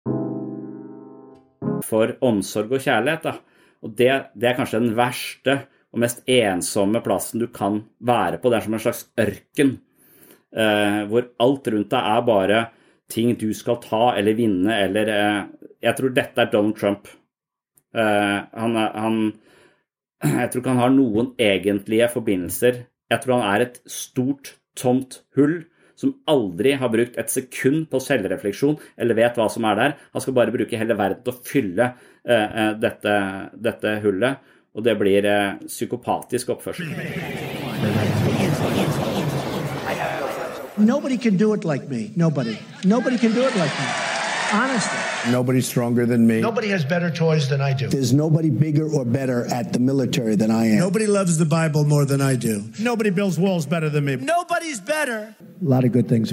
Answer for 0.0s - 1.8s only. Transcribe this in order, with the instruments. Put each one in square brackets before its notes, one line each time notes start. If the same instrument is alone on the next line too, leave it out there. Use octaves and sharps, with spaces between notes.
[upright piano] C3 D#3 G#3 B3 E4
C#3 F3 G#3